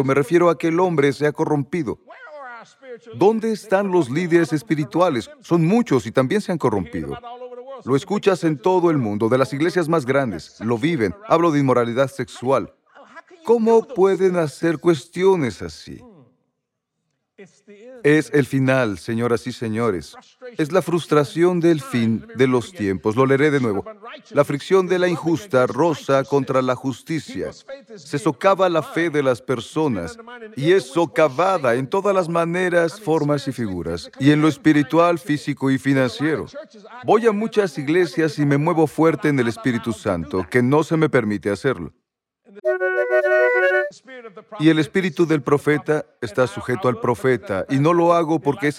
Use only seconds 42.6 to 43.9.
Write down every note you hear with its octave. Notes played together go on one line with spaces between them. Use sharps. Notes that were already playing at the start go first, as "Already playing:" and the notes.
F#4 D#5
F#4 C#5
B4 D5
F#4 D#5
D5
F#4 D#5
B4
F#4
C#5
F#4 D5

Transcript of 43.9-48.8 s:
Y el espíritu del profeta está sujeto al profeta, y no lo hago porque es